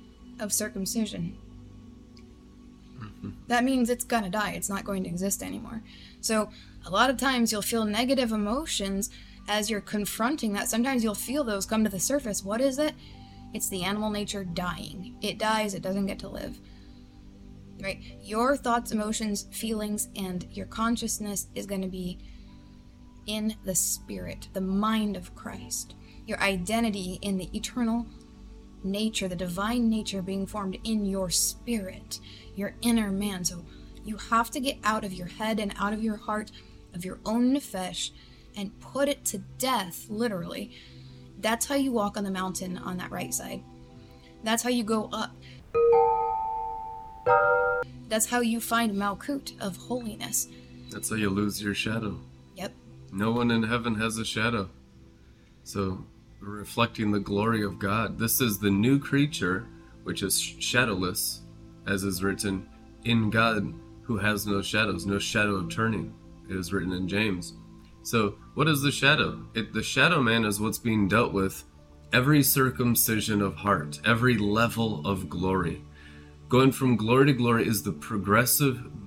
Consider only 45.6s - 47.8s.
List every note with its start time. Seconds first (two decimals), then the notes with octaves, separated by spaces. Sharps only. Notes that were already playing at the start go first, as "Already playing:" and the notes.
45.75 A#4
45.92 G5 A5
47.26 B4 D5 G5 A#5 D#6 F6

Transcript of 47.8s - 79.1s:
That's how you find Malkut of holiness. That's how you lose your shadow. Yep. No one in heaven has a shadow. So, reflecting the glory of God. This is the new creature, which is shadowless, as is written, in God who has no shadows, no shadow of turning. It is written in James. So, what is the shadow? It, the shadow man is what's being dealt with every circumcision of heart, every level of glory. Going from glory to glory is the progressive